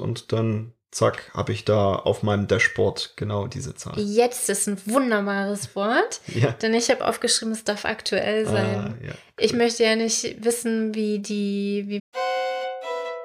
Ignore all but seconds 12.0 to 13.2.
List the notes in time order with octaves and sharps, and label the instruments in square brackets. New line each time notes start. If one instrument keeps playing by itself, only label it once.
[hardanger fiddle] C5 [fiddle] F#5
[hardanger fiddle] B4 [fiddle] E5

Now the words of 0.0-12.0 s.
und dann zack, habe ich da auf meinem Dashboard genau diese Zahl. Jetzt ist ein wunderbares Wort, Ja. denn ich habe aufgeschrieben, es darf aktuell sein. Ah, ja. Ich möchte ja nicht wissen, wie die, wie